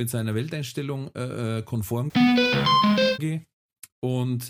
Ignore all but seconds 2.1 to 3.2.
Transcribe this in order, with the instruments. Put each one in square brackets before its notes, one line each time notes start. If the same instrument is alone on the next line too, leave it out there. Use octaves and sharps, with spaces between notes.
[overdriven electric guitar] B3
B4
C#2
C6
G#3
C5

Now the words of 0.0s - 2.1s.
mit seiner Welteinstellung äh, äh, konform